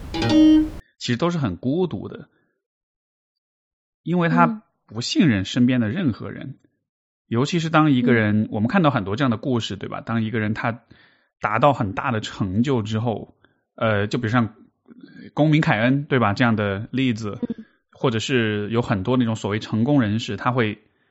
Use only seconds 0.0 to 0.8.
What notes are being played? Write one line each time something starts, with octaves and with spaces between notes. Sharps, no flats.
E3
A#2
D#4